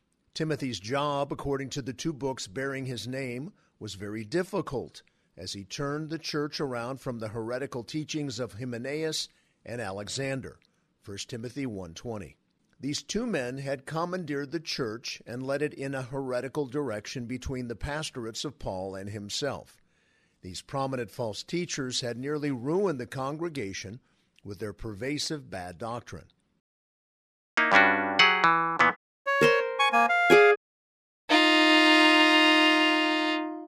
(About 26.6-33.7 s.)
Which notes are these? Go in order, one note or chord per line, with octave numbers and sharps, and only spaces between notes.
A#3 D#4 E4
G2 G3 C#4 D4 F#4
F#3 G4 G#4 F#5
E3
A#2 E3 B3
C#5
A#4 C5 C6
G#5 C#6
A#3 G#5
F5
G#4 D5 G#5
D#4 F4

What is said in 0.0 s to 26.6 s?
Timothy's job, according to the two books bearing his name, was very difficult as he turned the church around from the heretical teachings of Hymenaeus and Alexander. 1 Timothy 1:20. These two men had commandeered the church and led it in a heretical direction between the pastorates of Paul and himself. These prominent false teachers had nearly ruined the congregation with their pervasive bad doctrine.